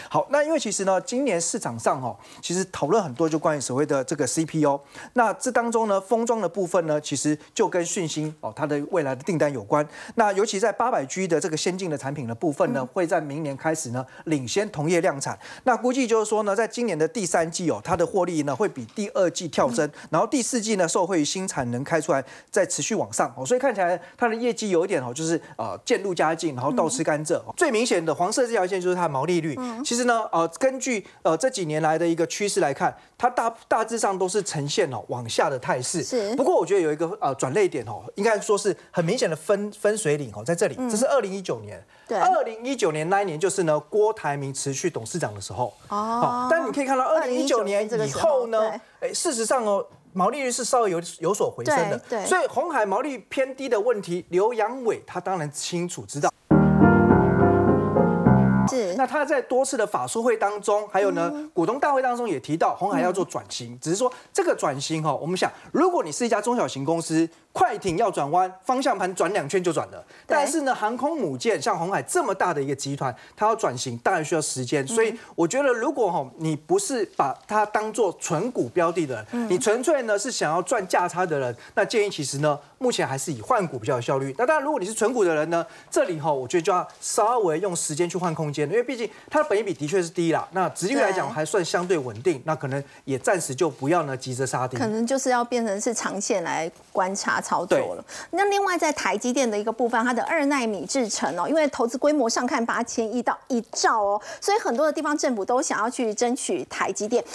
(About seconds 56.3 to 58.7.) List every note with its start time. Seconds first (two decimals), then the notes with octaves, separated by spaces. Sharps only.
56.51 D#2 D#3 G3
56.79 G2 D#3 A#3 F4
57.09 C2 C3 F3
57.38 G2 G3 C4 F4
57.67 D#3 G#3 C4
57.96 F3 A#3 F4 G#4 C5
58.25 C2 C3 G3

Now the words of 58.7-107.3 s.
是，那他在多次的法说会当中，还有呢股东大会当中也提到，红海要做转型，只是说这个转型哈，我们想，如果你是一家中小型公司，快艇要转弯，方向盘转两圈就转了。但是呢，航空母舰像红海这么大的一个集团，它要转型当然需要时间。所以我觉得，如果哈你不是把它当做纯股标的的人，你纯粹呢是想要赚价差的人，那建议其实。呢，目前还是以换股比较有效率。那当然，如果你是纯股的人呢，这里哈，我觉得就要稍微用时间去换空间，因为毕竟它的本益比的确是低啦。那殖利率来讲还算相对稳定，那可能也暂时就不要呢急着杀跌。可能就是要变成是长线来观察操作了。那另外在台积电的一个部分，它的二纳米制程哦，因为投资规模上看八千亿到一兆哦，所以很多的地方政府都想要去争取台积电。